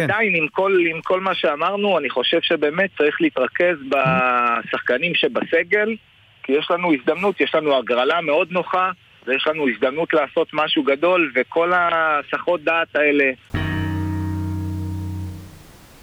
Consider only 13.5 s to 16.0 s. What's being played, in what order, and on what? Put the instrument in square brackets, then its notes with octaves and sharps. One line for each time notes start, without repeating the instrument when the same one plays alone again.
[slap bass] F#2 D#3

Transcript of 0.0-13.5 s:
עדיין עם כל, עם כל מה שאמרנו, אני חושב שבאמת צריך להתרכז בשחקנים שבסגל, כי יש לנו הזדמנות, יש לנו הגרלה מאוד נוחה, ויש לנו הזדמנות לעשות משהו גדול, וכל הסחות דעת האלה,